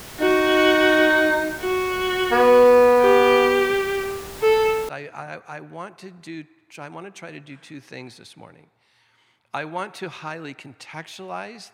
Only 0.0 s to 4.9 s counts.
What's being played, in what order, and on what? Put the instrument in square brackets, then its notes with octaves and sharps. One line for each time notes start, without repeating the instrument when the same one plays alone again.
[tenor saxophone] D#4 [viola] F#4
[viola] F#4
[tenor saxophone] B3
[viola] G4
A4